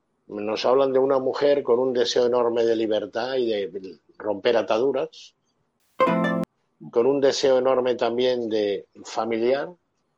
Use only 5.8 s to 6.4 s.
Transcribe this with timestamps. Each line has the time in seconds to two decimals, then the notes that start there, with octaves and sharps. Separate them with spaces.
6.00 C5
6.06 A2 F3 C4 E4 B4
6.24 D5